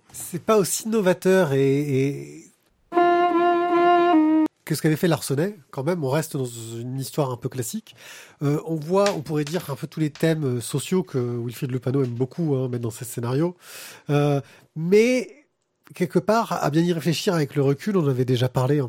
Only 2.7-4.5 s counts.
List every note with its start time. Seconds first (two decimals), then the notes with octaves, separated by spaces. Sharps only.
2.94 F4
3.34 F4
3.73 F4
4.12 D#4